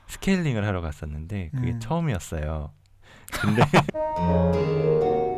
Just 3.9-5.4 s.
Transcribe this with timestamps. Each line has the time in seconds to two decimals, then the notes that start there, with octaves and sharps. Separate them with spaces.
3.94 D#4
4.16 F2 F3
4.28 C#3
4.53 D3 D#3 G#4
4.76 D#2
5.01 C3 F#4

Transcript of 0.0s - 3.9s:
스케일링을 하러 갔었는데 그게 음. 처음이었어요. 근데